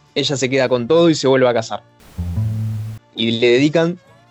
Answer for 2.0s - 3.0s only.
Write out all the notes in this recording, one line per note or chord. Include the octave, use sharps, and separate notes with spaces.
F2
A2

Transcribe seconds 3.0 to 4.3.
Y le dedican